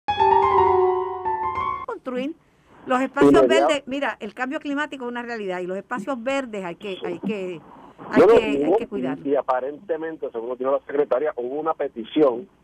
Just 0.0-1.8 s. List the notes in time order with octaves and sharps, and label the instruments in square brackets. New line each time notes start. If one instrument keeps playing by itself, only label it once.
[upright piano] G#5
[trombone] G4 [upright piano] A5
[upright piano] A#5
C6
B5
[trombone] F#4 [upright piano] A#5
[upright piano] B5
A5
C6
C6
C#6